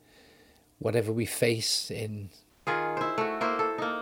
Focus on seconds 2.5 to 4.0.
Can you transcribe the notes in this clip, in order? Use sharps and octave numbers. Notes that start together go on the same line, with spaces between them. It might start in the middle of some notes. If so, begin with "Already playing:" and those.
D#3 F4 G#4
E4 C5
A3 F#4
A#3 E4 C5
A4
A#3 D#4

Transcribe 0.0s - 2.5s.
Whatever we face in